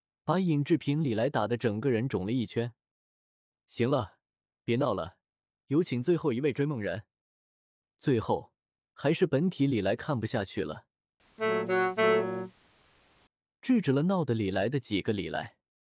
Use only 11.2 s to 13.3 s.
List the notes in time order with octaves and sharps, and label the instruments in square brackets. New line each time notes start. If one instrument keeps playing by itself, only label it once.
[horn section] A#2 F#3 A3
F#3
A#2 F#3 A3